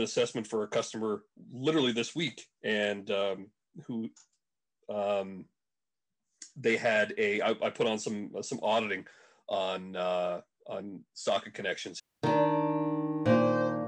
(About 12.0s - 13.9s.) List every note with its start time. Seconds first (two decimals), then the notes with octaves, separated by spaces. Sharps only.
12.23 D#3 D4
13.26 A#2 C5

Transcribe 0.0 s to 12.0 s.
an assessment for a customer literally this week, and um, who um, they had a I, I put on some some auditing on uh, on socket connections